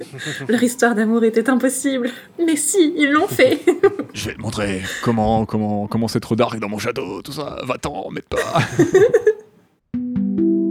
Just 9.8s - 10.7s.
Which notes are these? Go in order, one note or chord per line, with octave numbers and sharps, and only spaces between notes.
B3
G3
E4